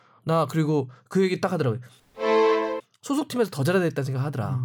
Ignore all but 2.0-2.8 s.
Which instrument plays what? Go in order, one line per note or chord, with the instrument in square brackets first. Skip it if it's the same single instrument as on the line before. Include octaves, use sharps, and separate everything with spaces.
[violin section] A3 E4 A4 C5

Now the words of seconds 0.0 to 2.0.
나 그리고 그 얘기 딱 하더라고요.